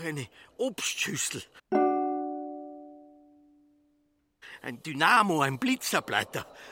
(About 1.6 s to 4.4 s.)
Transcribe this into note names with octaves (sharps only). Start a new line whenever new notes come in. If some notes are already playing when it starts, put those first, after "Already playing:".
D4 F#4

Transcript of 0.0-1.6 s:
eine Obstschüssel,